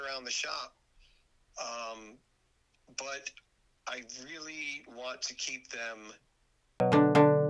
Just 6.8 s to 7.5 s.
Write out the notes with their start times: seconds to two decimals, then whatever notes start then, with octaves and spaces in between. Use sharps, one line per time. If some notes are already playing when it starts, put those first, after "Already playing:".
Already playing: B2 F#3
6.92 D3 D4
7.15 D3 D4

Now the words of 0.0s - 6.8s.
around the shop. Um, but I really want to keep them